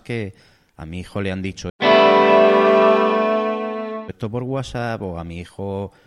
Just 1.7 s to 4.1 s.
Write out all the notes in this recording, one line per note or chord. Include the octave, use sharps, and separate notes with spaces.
G3 A3 B3 D4 E4